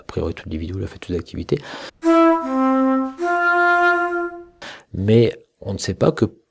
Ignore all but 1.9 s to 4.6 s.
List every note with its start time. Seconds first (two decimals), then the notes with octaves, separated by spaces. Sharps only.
2.04 E4
2.42 C4
3.19 F4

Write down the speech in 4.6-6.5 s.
mais on ne sait pas que